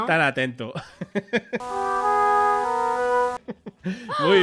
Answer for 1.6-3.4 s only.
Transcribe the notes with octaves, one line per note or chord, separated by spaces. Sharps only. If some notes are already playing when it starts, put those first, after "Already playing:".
Already playing: B3
G4
G#4
A#4
B4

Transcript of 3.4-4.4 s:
Muy